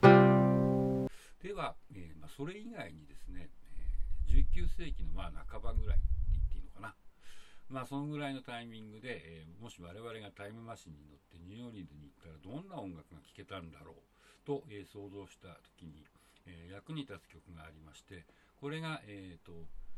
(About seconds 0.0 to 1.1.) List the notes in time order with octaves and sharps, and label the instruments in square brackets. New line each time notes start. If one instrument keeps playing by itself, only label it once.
[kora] C3 G3 C4 F4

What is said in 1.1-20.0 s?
では、えー、まあ、それ以外にですね、え19世紀のまあ半ばぐらいって言っていいのかな。まあそのぐらいのタイミングで、えもし我々がタイムマシンに乗ってニューオーリンズに行ったらどんな音楽が聴けたんだろうと、え想像した時に、え役に立つ曲がありましてこれが、えーと